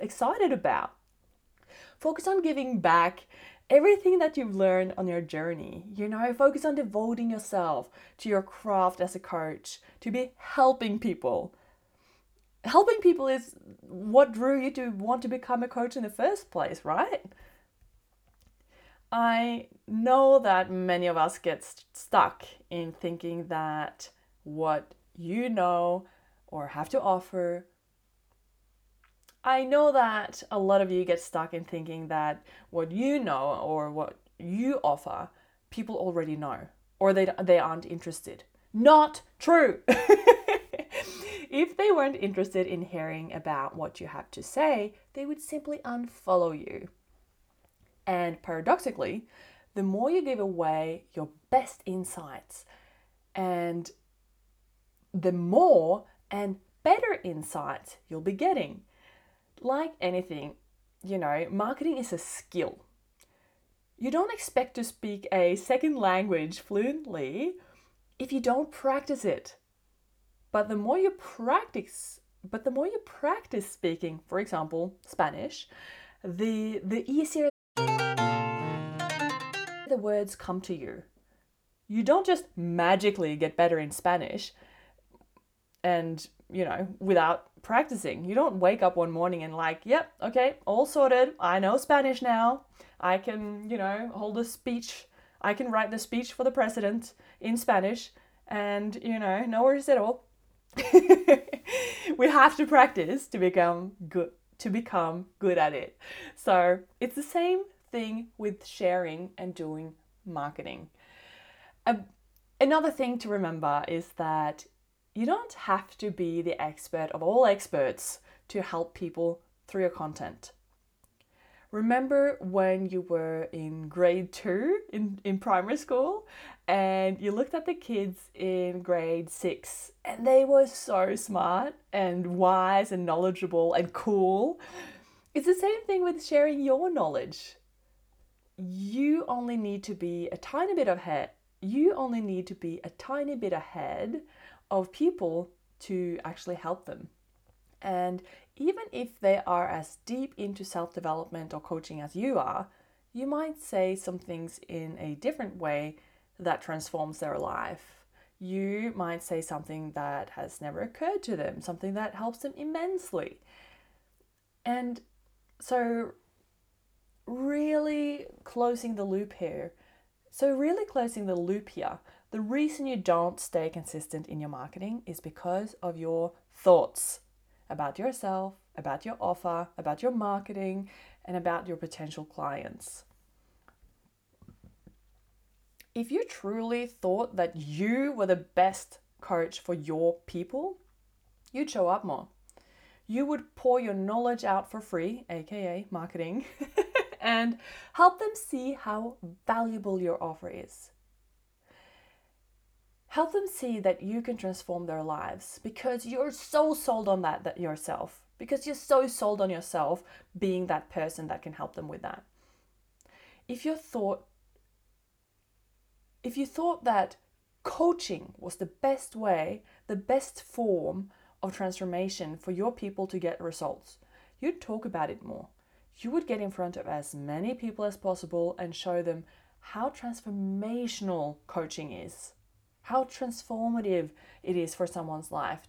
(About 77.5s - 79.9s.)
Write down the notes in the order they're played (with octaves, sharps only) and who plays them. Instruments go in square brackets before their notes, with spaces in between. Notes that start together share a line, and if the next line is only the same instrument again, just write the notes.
[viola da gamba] C3 [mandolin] A#4
[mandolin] A4
G4 A#4
[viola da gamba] A#2 [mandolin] F4 A4
[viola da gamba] D#3
[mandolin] F4
D#4
D4
C4
C4
G4
F4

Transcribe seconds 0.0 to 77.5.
excited about. Focus on giving back everything that you've learned on your journey. You know, focus on devoting yourself to your craft as a coach, to be helping people. Helping people is what drew you to want to become a coach in the first place, right? I know that many of us get st- stuck in thinking that what you know or have to offer. I know that a lot of you get stuck in thinking that what you know or what you offer, people already know or they, they aren't interested. Not true. if they weren't interested in hearing about what you have to say, they would simply unfollow you. And paradoxically, the more you give away your best insights, and the more and better insights you'll be getting. Like anything, you know, marketing is a skill. You don't expect to speak a second language fluently if you don't practice it. But the more you practice, but the more you practice speaking, for example, Spanish, the the easier